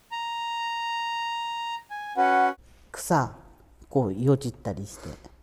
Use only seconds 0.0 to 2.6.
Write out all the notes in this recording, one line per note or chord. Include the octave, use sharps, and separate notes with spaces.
A#5
G#5
C#4 F#4 B4 F#5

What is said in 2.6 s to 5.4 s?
草こうよじったりして、